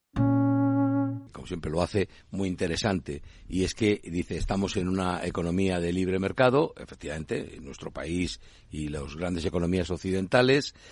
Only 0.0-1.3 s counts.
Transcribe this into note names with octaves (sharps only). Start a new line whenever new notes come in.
A#2 C#4